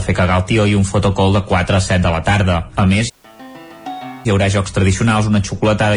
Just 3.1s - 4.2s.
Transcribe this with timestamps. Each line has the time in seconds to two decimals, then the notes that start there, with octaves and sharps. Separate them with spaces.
3.24 A2
3.39 C4
3.55 E3
3.70 A2
3.85 C#4 F#5
4.01 C3